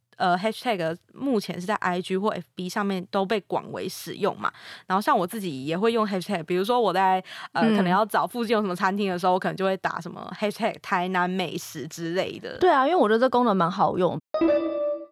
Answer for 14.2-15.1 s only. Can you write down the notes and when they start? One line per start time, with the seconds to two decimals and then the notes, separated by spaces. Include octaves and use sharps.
14.34 D#5
14.41 E4
14.48 D5